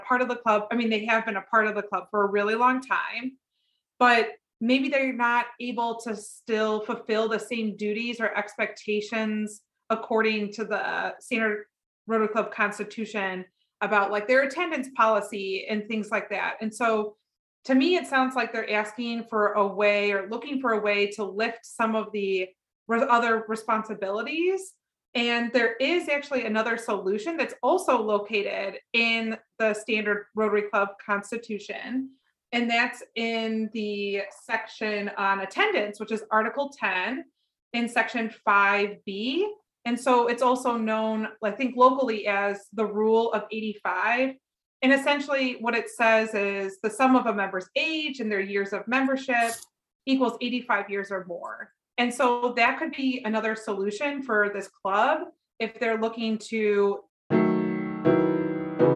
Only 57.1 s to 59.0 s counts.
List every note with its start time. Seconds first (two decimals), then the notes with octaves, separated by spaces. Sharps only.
57.30 D#3 F#3 A3
58.05 D#3 F#3 B3 E4
58.79 C#3 E3 B3 D#4 F#4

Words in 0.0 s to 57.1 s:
part of the club. I mean, they have been a part of the club for a really long time, but maybe they're not able to still fulfill the same duties or expectations according to the standard Rotary Club constitution about like their attendance policy and things like that. And so to me, it sounds like they're asking for a way or looking for a way to lift some of the other responsibilities. And there is actually another solution that's also located in the standard Rotary Club constitution and that's in the section on attendance, which is Article 10 in Section 5B. And so it's also known, I think, locally as the Rule of 85. And essentially, what it says is the sum of a member's age and their years of membership equals 85 years or more. And so that could be another solution for this club if they're looking to,